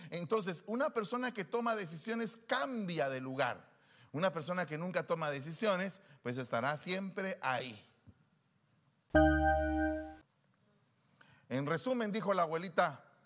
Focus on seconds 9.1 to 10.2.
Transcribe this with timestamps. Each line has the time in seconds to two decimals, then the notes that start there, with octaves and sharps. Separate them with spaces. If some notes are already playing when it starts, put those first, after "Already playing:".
9.14 D2 D#4 D#5 G5 F#6 G6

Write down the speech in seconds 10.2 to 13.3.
En resumen, dijo la abuelita,